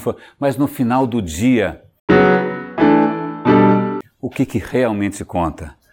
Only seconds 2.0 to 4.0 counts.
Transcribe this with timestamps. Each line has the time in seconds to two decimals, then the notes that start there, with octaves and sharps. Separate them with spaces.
2.09 C#3 F#3 B3
2.78 E3 A3 D4
3.45 B2 G3 D4 A4